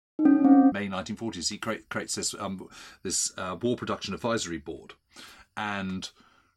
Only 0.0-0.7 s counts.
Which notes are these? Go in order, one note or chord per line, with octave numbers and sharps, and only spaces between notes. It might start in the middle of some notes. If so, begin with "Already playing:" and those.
D#4
C#4
C4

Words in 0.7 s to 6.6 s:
May 1940 is he create, creates this um, this uh, war production advisory board, and